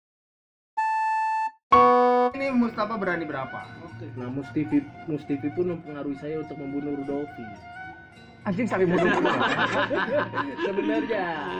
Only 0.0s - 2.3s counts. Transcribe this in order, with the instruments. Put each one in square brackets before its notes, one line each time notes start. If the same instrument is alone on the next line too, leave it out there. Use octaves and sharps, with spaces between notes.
[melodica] A5
[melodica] B3 [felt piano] C#6